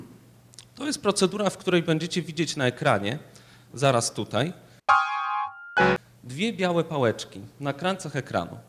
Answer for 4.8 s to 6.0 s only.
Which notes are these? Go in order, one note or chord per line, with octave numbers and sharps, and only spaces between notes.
G5 G#5 C6 C#6 D#6 F6
C#2 F#3 B4 G#5 F#6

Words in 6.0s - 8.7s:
dwie białe pałeczki na krańcach ekranu.